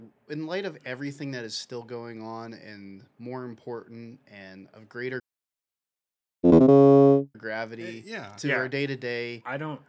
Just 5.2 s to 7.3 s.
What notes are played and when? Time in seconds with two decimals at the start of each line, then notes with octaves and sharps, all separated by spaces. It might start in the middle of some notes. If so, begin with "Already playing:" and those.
6.44 F2
6.52 E2
6.60 C3
6.68 C#3